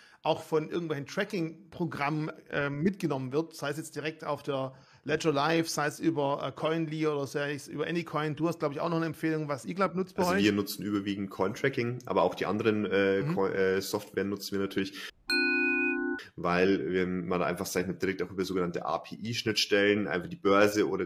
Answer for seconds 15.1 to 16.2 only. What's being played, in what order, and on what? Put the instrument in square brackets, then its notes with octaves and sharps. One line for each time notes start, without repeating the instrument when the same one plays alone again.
[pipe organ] C4 D4 F4 [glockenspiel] F#6 [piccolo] D#7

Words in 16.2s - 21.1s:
weil wir, man einfach sag ich, direkt auch über sogenannte API-Schnittstellen einfach die Börse oder